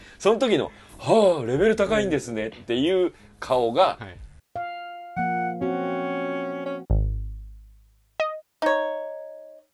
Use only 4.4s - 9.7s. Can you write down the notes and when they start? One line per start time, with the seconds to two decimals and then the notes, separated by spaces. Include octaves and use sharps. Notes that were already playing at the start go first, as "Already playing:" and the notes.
4.56 F5
5.17 F3 A#3 F#5
5.61 C4 C#4 F#4
6.66 C#4
6.90 G#1
8.20 D#5
8.62 D#4 C#5